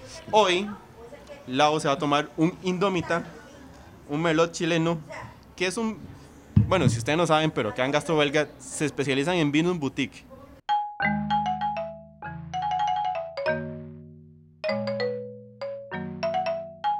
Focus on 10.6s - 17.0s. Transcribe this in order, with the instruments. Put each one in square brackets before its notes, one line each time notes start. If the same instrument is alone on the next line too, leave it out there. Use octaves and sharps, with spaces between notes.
[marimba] G#5
D#2 D#3 G#3
G#5
F#5
G#5
E5
E2 C#3 E3
F#5
G#5
F#5
G#5
F#5
G#5
F#5
E5
C#5
F#2 D#3 A#3 D#5
D#5
A#2 G#3 C#5
C#5
B4
C#5
F#2 D#3 F#3 A#3
E5
F#5
E5
G#5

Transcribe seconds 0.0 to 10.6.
Hoy, Lau se va a tomar un Indomita, un melot chileno, que es un. Bueno, si ustedes no saben, pero acá en Gastrobelga se especializan en vinos boutique.